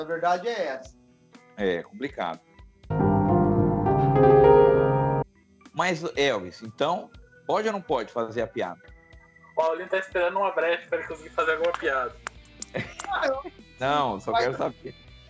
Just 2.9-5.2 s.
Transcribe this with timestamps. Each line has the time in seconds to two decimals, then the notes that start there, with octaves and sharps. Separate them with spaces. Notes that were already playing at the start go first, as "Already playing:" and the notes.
Already playing: G#1 A#4
2.99 G2 G4
3.28 G#1 F4
3.57 G#1
3.86 C#2 G4
4.16 C4 G#4
4.23 G4
4.30 G#4
4.44 C4 A#4
4.73 C#2